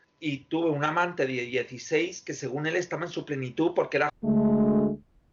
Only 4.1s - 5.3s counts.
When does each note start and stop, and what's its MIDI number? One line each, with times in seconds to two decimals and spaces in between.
4.24 4.90 38
4.24 4.90 56
4.24 4.90 57